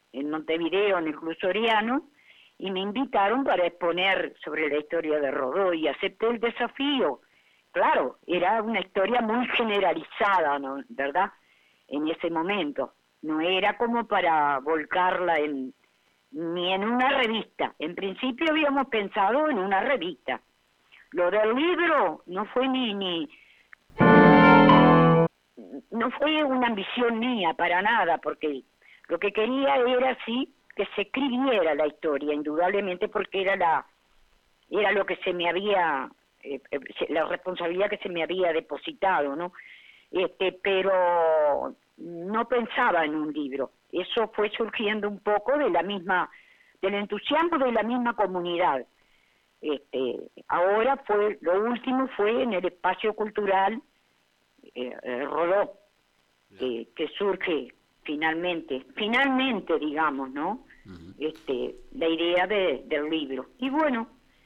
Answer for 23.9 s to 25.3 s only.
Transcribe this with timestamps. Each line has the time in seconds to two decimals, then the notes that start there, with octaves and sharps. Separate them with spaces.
24.00 E1 F3 A#3 D4 A4 F#5 C6
24.33 A#4
24.69 E3 B5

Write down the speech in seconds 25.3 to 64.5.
no fue una ambición mía para nada, porque lo que quería era sí que se escribiera la historia, indudablemente porque era la era lo que se me había eh, eh, la responsabilidad que se me había depositado, ¿no? Este, pero no pensaba en un libro. Eso fue surgiendo un poco de la misma del entusiasmo de la misma comunidad. Este, ahora fue lo último fue en el espacio cultural eh, Rodó que surge finalmente, finalmente, digamos, ¿no? Este, la idea de, del libro. Y bueno,